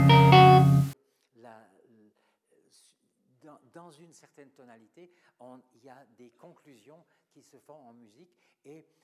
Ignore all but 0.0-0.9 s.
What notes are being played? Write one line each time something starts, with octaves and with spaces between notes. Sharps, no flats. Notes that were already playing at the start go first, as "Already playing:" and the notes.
Already playing: F2 C#3
A#4
F#4